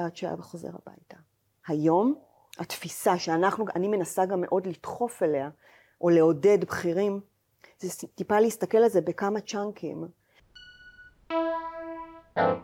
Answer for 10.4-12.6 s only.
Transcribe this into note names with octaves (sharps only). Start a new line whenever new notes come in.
F#6
E4
F2 G#2 E3 A#3 C4 D4